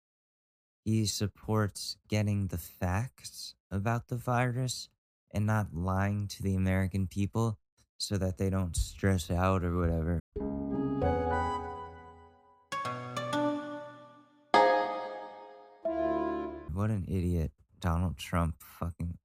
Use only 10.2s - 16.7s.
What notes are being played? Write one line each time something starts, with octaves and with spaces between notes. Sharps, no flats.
C#2 A#3 G#4
C2 C#3 G#4
E2 B4 C#5 F#5 G#5
G5 B5 F#6
C#5
B2
D5
D4
D#4 G#4 C5 F5 G#5 A#5
D2 E4 F4 E5